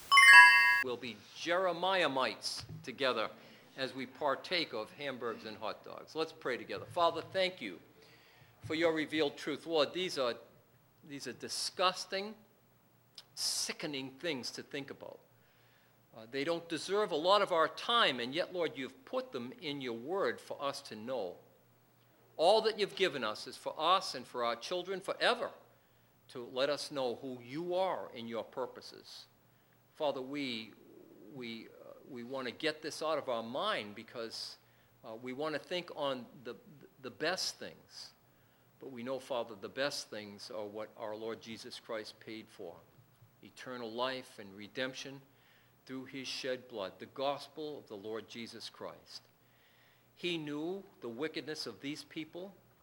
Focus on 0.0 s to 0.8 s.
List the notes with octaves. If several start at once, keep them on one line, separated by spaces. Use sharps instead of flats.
C#6
C7
A#6
G#6
B5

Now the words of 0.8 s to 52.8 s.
we'll be Jeremiah-mites together as we partake of hamburgers and hot dogs. Let's pray together. Father, thank you for your revealed truth. Lord, these are these are disgusting, sickening things to think about. Uh, they don't deserve a lot of our time, and yet, Lord, you've put them in your word for us to know. All that you've given us is for us and for our children forever to let us know who you are in your purposes. Father, we, we, uh, we want to get this out of our mind because uh, we want to think on the, the best things. But we know, Father, the best things are what our Lord Jesus Christ paid for eternal life and redemption through his shed blood, the gospel of the Lord Jesus Christ. He knew the wickedness of these people.